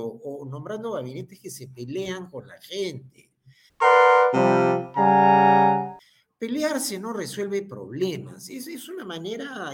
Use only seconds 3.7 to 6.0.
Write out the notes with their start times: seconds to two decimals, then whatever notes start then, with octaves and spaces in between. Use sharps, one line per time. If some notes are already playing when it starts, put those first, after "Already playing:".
3.82 A#4 B4 D5 F#5 C6
4.34 C3 F3 G3
4.96 C#3 G3 F#5 G#5 A#5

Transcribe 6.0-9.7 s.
Pelearse no resuelve problemas, es, es una manera